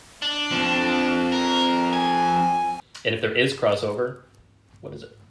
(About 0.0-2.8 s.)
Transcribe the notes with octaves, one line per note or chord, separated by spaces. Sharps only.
D4
F3 C4
A#4
G#5